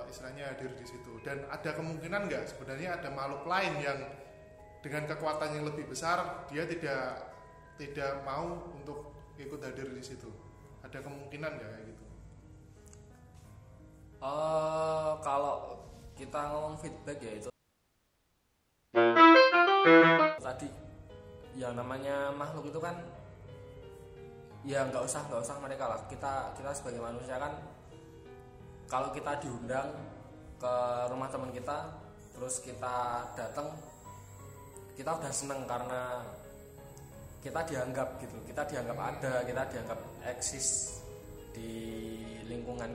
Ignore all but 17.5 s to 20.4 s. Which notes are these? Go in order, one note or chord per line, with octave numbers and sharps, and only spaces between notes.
A#2
E4
C5
F4
G4
E3
E3
D#4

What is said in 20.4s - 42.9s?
tadi yang namanya makhluk itu kan ya nggak usah nggak usah mereka lah kita kita sebagai manusia kan kalau kita diundang ke rumah teman kita terus kita datang kita udah seneng karena kita dianggap gitu kita dianggap ada kita dianggap eksis di lingkungan